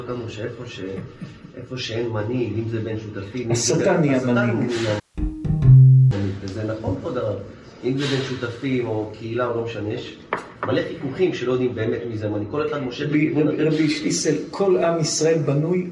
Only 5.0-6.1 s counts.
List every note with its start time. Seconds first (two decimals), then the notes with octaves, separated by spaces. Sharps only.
5.18 D#4
5.45 D#3
5.62 C3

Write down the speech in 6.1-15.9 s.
וזה נכון כבוד הרב, אם זה בין שותפים או קהילה או לא משנה, יש מלא חיכוכים שלא יודעים באמת מי זה מנהיג, כל אחד מושך... רבי שטיסל, כל עם ישראל בנוי